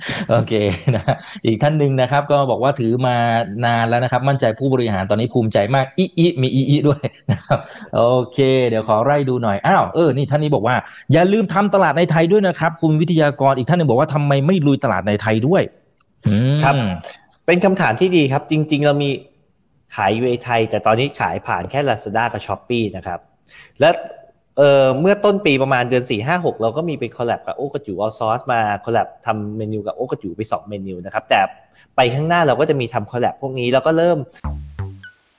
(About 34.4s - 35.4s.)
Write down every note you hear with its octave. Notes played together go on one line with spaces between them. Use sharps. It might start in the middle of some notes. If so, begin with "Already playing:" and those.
D2
G2
F#6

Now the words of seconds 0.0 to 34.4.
โอเคนะอีกท่านหนึ่งนะครับ ก็บอกว่าถือมานานแล้วนะครับ มั่นใจผู้บริหารตอนนี้ภูมิใจมากอีอีมีอีอีด้วยนะครับโอเคเดี๋ยวขอไล่ดูหน่อยอ้าวเออนี่ท่านนี้บอกว่าอย่าลืมทำตลาดในไทยด้วยนะครับ คุณวิทยากรอีกท่านหนึ่งบอกว่าทำไมไม่ลุยตลาดในไทยด้วยครับเป็นคำถามที่ดีครับ จริง ๆ เรามี ขายอยู่ในไทย แต่ตอนนี้ขายผ่านแค่ Lazada กับ Shopee นะครับ และ เเมื่อต้นปีประมาณเดือน 4 5 6 เราก็มีไป collab กับโอ้กะจู๋เอาซอสมา collab ทำเมนูกับโอ้กะจู๋ไป2เมนูนะครับแต่ ไปข้างหน้าเราก็จะมีทำคอลแลบพวกนี้แล้วก็เริ่ม